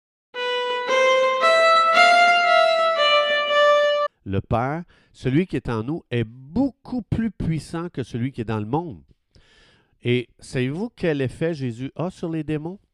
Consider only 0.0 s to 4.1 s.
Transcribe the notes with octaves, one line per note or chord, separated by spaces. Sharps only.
B4
C5
E5
F5
E5
D5
D5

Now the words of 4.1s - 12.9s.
le Père, celui qui est en nous est beaucoup plus puissant que celui qui est dans le monde. Et savez-vous quel effet Jésus a sur les démons?